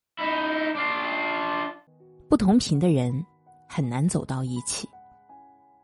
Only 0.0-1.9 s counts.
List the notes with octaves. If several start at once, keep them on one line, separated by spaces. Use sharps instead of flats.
D#4 E4
D4 F4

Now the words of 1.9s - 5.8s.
不同频的人很难走到一起。